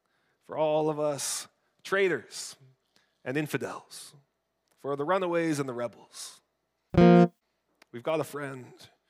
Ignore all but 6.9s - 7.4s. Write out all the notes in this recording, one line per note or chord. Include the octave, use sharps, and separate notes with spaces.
F3 F#3 A#3